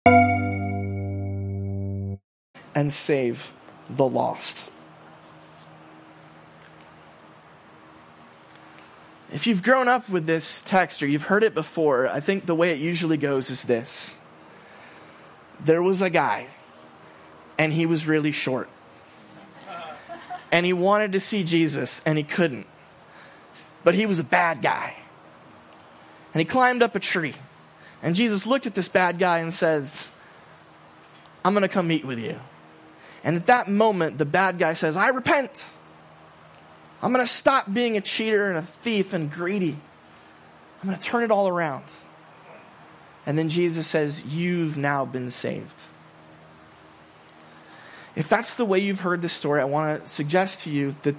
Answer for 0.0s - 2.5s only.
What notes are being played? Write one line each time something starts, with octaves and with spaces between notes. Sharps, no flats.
G2 B3 F5 C#7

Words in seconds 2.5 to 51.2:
and save the lost. If you've grown up with this text or you've heard it before, I think the way it usually goes is this There was a guy and he was really short. And he wanted to see Jesus, and he couldn't. But he was a bad guy. And he climbed up a tree. And Jesus looked at this bad guy and says, I'm going to come meet with you. And at that moment, the bad guy says, I repent. I'm going to stop being a cheater and a thief and greedy. I'm going to turn it all around. And then Jesus says, You've now been saved. If that's the way you've heard this story, I want to suggest to you that